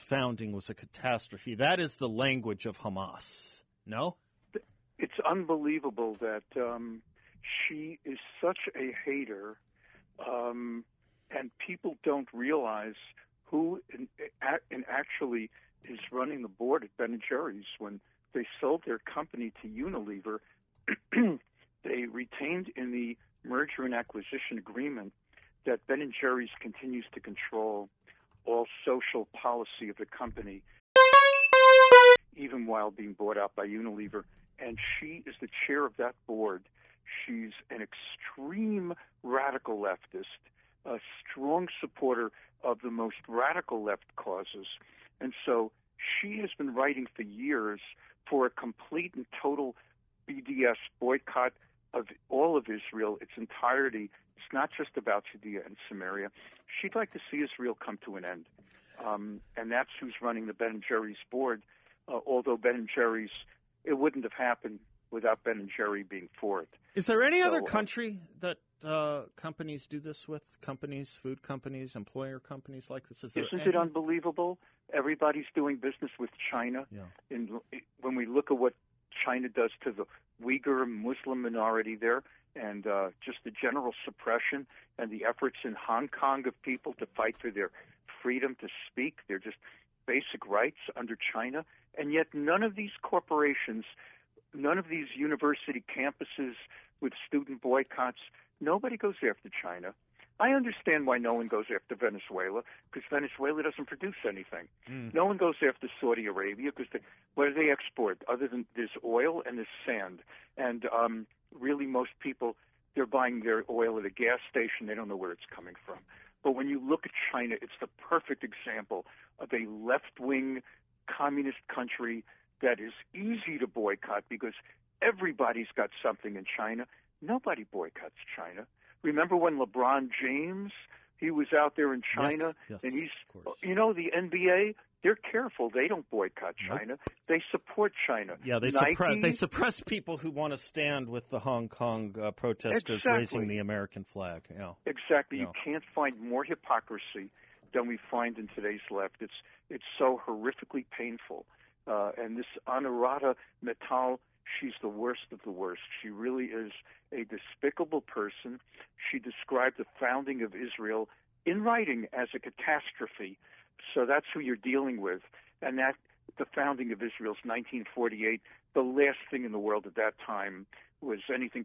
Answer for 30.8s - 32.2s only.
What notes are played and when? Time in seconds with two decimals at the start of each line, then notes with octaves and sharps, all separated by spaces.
30.96 C5
31.13 C#5
31.33 E7
31.53 C5
31.92 B4